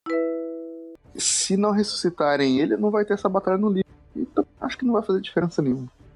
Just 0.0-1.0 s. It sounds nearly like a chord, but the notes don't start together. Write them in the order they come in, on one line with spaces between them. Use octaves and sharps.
E4 B4 E5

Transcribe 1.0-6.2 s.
se não ressuscitarem ele, não vai ter essa batalha no livro. Então, acho que não vai fazer diferença nenhuma.